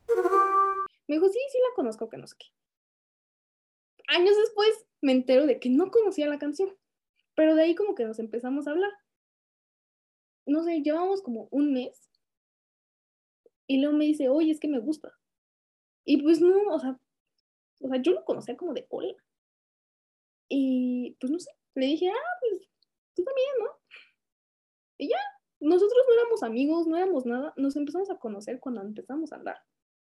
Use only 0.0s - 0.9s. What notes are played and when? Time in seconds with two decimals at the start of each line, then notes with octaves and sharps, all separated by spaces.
0.09 A#4
0.16 F#4
0.23 F4
0.30 G4